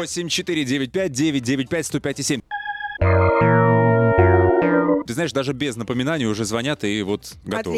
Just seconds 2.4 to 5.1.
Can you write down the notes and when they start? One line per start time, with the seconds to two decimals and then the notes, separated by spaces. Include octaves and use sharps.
2.51 G#5
3.01 F#2 C#4 E4 A#4 D5 D#5 C6
3.41 A#2 E3
4.18 F#2 F4 F#4
4.62 F3 D4 B4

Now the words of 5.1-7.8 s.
Ты знаешь, даже без напоминаний уже звонят и вот готовы.